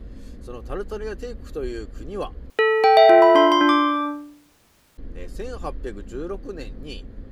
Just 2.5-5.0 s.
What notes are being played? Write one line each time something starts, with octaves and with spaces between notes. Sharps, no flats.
A4
A4 G5
E5
F4 E5
B5
D4 C6
C6
D4
D6